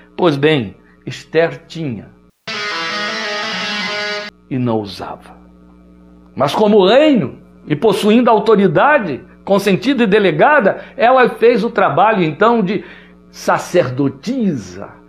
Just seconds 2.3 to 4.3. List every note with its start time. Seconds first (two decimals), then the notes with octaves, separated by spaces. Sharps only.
2.48 A3
2.53 G#3
2.71 E3
2.90 G#3
3.08 A3
3.24 G#3
3.43 A3
3.53 F#3
3.61 G#3
3.82 F#3
3.88 G#3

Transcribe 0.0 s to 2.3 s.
Pois bem, Esther tinha